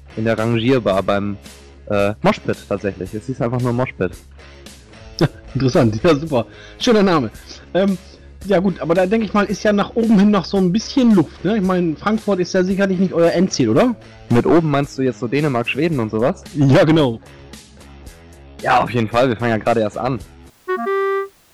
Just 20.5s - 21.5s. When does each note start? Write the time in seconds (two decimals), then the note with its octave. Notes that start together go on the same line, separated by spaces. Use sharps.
20.69 F#4
20.78 A#3
20.86 G4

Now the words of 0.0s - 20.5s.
in der Rangierbar beim äh, Moshpit tatsächlich. Es hieß einfach nur Moshpit. Interessant, ja super. Schöner Name. Ähm, ja gut, aber da denke ich mal, ist ja nach oben hin noch so ein bisschen Luft. Ne? Ich meine, Frankfurt ist ja sicherlich nicht euer Endziel, oder? Mit oben meinst du jetzt so Dänemark, Schweden und sowas? Ja, genau. Ja, auf jeden Fall. Wir fangen ja gerade erst an.